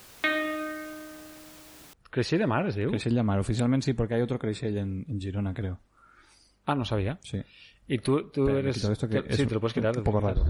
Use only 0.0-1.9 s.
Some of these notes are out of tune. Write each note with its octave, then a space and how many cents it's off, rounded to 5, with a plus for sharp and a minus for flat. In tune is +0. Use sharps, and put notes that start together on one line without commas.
D#4 -15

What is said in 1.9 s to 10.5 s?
Creixell de Mar, es diu? Creixell de Mar. Oficialmente sí, porque hay otro Creixell en, en Girona, creo. Ah, no sabía. Sí. Y tú, tú eres... esto que te- es sí, te lo puedes quitar. un poco raro.